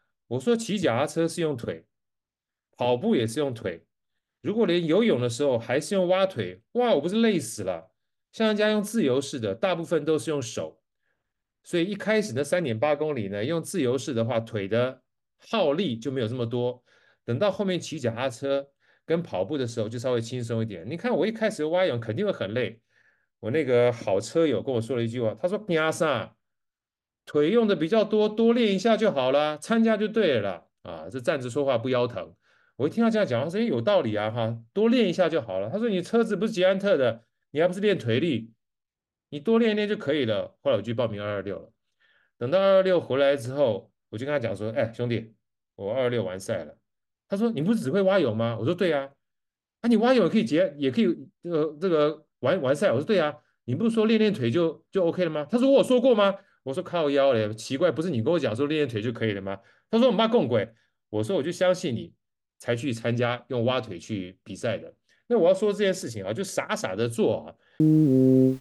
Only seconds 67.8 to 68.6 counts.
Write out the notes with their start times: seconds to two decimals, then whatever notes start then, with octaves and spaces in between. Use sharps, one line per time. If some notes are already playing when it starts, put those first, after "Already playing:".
Already playing: D#3
68.08 C3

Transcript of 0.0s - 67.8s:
我说：“骑脚踏车是用腿，跑步也是用腿。如果连游泳的时候还是用蛙腿，哇，我不是累死了？像人家用自由式的，大部分都是用手。”所以一开始那三点八公里呢，用自由式的话，腿的耗力就没有这么多。等到后面骑脚踏车跟跑步的时候，就稍微轻松一点。你看我一开始蛙泳肯定会很累。我那个好车友跟我说了一句话，他说：“你阿三，腿用的比较多，多练一下就好了，参加就对了啊。”这站着说话不腰疼。我一听到这样讲，我说：“有道理啊，哈，多练一下就好了。”他说：“你车子不是捷安特的，你还不是练腿力？”你多练一练就可以了。后来我就报名二二六了。等到二二六回来之后，我就跟他讲说：“哎，兄弟，我二二六完赛了。”他说：“你不是只会蛙泳吗？”我说：“对啊。”啊，你蛙泳也可以结，也可以这个这个完完赛。我说：“对啊。”你不是说练练腿就就 OK 了吗？他说：“我说过吗？”我说：“靠腰嘞，奇怪，不是你跟我讲说练练腿就可以了吗？”他说：“我妈共鬼。”我说：“我就相信你才去参加用蛙腿去比赛的。”那我要说这件事情啊，就傻傻的做啊。